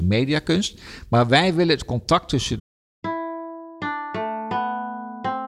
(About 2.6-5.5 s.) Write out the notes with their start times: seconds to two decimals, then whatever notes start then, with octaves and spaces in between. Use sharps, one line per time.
3.04 E4
3.82 D4
4.14 A3
4.51 B3
5.24 C4